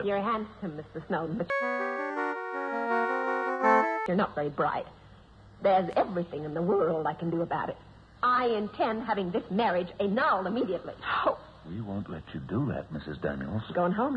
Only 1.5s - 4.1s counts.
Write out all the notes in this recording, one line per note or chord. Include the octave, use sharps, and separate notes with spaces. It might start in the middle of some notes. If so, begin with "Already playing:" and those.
Already playing: C#5
B3
G4
D4
F#4 A#4
F#4
C#4
A#3
F#4
C4
F#4
C4
A3 A4
E4